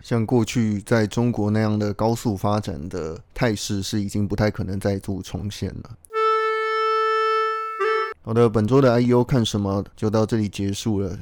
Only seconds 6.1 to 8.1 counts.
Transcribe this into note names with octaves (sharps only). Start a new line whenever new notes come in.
A4
G4
A4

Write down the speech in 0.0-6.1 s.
像过去在中国那样的高速发展的态势，是已经不太可能再度重现了。